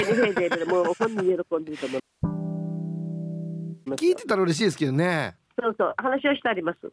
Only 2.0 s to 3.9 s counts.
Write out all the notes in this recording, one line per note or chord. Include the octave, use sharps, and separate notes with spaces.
E3 G3 D4